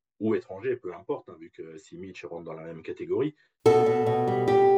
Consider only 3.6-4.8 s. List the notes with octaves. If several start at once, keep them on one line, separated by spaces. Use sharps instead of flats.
B2 A4
B2
B2
G3
G3 G4